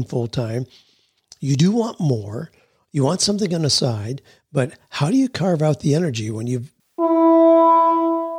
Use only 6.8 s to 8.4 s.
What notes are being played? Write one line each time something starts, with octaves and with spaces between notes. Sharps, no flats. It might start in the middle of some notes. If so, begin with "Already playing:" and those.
E4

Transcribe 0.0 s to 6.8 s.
full time. You do want more. You want something on the side, but how do you carve out the energy when you've